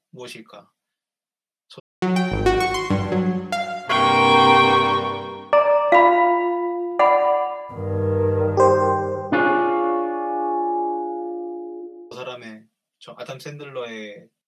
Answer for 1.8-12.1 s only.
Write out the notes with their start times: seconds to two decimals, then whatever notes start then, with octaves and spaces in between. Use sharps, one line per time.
2.02 F#3
2.16 G5
2.32 G#1
2.46 F#4
2.60 C#6
2.74 C6
2.90 G2
3.12 F#3
3.52 F5
3.89 G2 C3 A#3 F#4 G5 C#6
5.53 D5 A#5
5.92 F4 F5 B5
6.99 D5 F#5 B5
7.73 G2 D#3
8.57 G4 C5
9.32 D4 F4 G#4 C#5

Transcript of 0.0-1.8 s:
무엇일까? 저